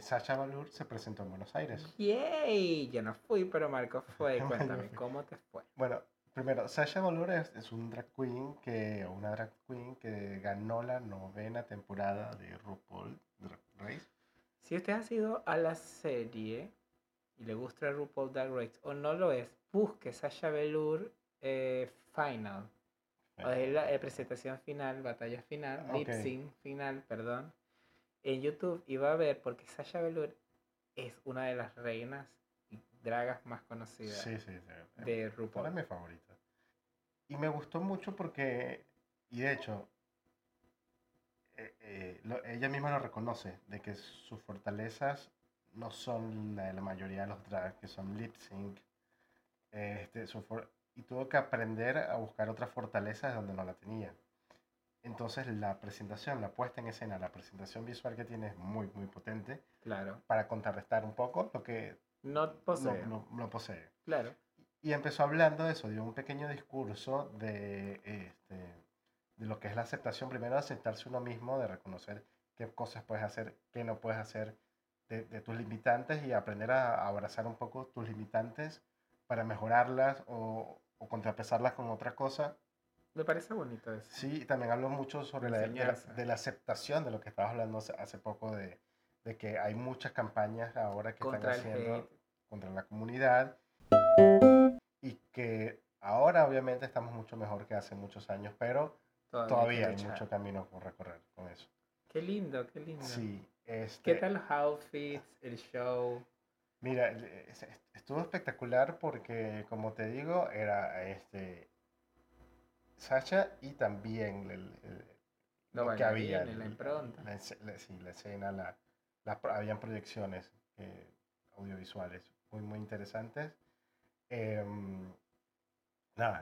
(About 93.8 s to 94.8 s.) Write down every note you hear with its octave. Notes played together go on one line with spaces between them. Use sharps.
E5
G3
C4